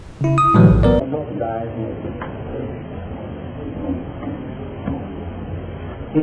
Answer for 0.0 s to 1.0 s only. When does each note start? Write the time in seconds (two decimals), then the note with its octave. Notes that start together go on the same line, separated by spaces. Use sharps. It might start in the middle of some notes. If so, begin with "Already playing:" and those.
0.21 C#3 E4
0.38 D#6
0.54 A2 D3 E3 F#3 G3
0.70 A#1
0.83 B3 A#4 D5